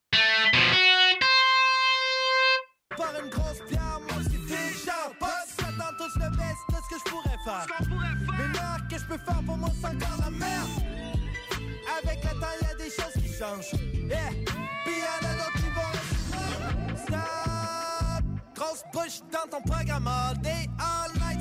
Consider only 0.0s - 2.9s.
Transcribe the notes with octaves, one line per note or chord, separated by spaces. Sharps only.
A3
B2 F3
F#4
C5